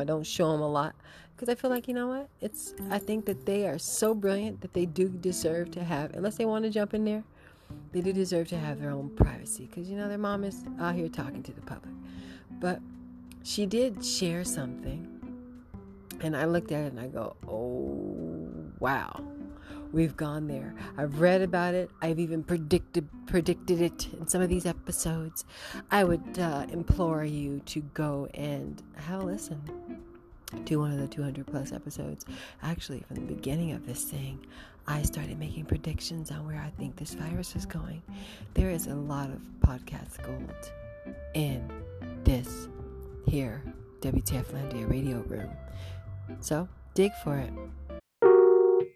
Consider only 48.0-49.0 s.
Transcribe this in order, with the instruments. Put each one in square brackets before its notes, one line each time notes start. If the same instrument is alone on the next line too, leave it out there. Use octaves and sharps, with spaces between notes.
[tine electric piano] F#4 G4 A#4